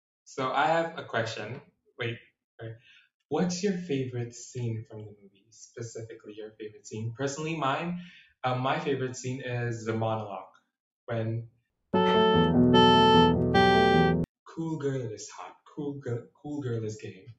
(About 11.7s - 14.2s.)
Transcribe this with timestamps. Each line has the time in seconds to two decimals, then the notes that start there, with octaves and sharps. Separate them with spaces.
11.94 F#3 A4
12.14 A3
12.34 E2
12.54 B2
12.74 F#3 A4
12.94 A3
13.14 E2
13.35 B2
13.54 F#3 G4
13.74 A3
13.94 E2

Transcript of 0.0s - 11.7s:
So I have a question. Wait. wait. What's your favorite scene from the movie? Specifically, your favorite scene. Personally, mine. Um, my favorite scene is the monologue when